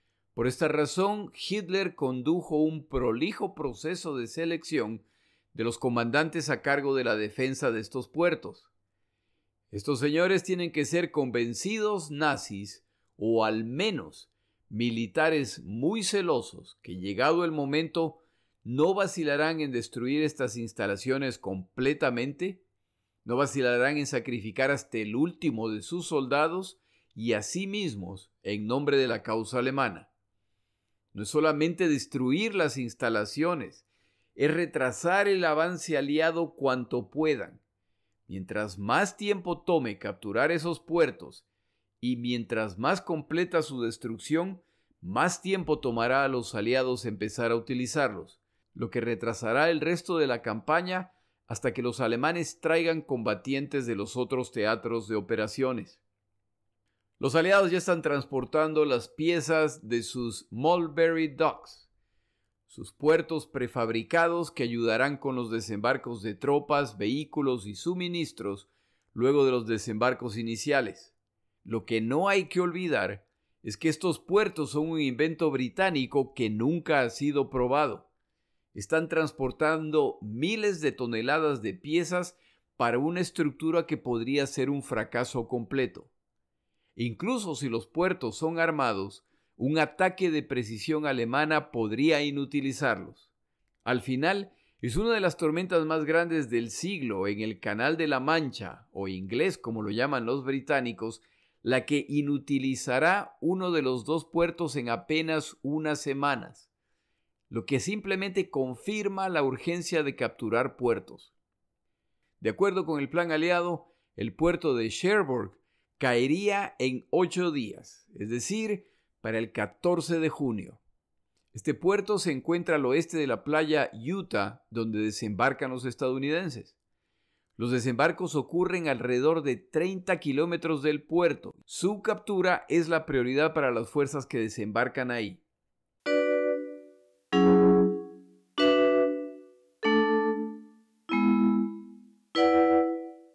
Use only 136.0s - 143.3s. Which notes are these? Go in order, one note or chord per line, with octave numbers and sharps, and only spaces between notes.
D4 F#4 B4 D5
F#3 C#4 E4 G#4
D4 F#4 B4 E5
A3 D4 A4
G#3 B3 E4
E4 B4 D5 F#5